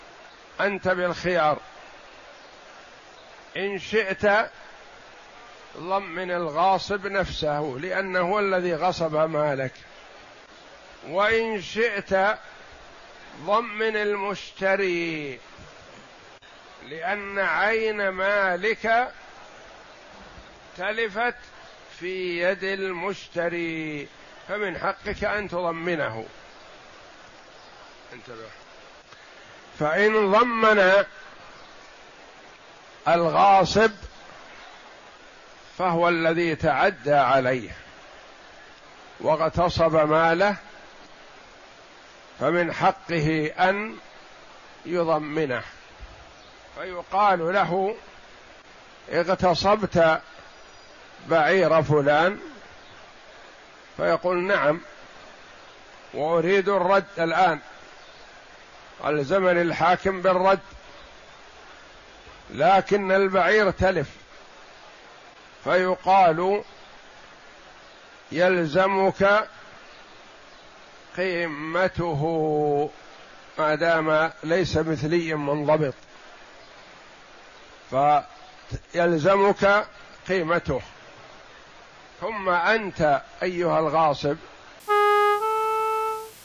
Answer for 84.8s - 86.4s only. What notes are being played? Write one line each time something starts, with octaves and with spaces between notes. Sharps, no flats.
G#4
A4